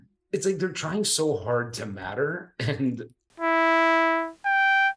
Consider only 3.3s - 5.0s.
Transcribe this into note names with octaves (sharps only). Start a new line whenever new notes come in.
E4
G5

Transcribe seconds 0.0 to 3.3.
it's like they're trying so hard to matter and